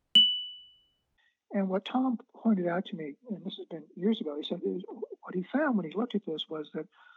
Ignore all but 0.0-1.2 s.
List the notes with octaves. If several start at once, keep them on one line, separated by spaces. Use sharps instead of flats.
F#7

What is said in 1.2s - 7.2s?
And what Tom pointed out to me, and this has been years ago, he said what he found when he looked at this was that